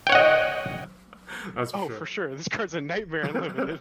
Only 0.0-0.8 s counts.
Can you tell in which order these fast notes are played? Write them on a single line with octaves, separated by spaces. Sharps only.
G5 C#5 F#5 D#5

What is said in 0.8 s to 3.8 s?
That's for oh, sure. for sure. This card's a nightmare unlimited.